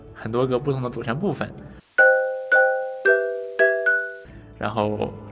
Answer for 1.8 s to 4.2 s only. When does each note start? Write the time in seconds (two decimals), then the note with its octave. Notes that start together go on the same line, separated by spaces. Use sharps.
1.98 C5 D#5 G5 F#6
2.52 C5 D#5 G5 F#6
3.05 G4 B4 E5 G6
3.59 G4 B4 E5 G#6
3.86 F#6